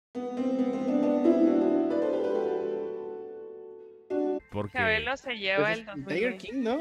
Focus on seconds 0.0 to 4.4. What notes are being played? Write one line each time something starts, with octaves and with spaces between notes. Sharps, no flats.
B3
C4
B3
C4
B3 D4
B3 D4
C4 E4
D4 F#4
D4 F#4
B4 D5
A4 C5
G4 B4
G4 B4
F#4 A4
D4 F#4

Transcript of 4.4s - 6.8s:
Porque. Chabelo se lleva Pues el Tiger 2020. King, ¿no?